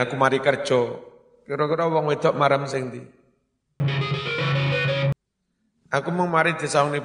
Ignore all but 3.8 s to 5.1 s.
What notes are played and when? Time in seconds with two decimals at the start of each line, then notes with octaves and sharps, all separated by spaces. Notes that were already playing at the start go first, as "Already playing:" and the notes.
Already playing: C#3 E3
3.88 G#4
4.01 G#4
4.14 G#4
4.26 A#4
4.38 C#3 E3 B4
4.55 C#5
4.72 B4
4.88 C#5